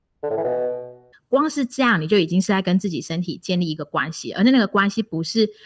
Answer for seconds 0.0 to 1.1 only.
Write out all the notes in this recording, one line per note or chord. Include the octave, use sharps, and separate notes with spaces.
D3
A2
E3
B2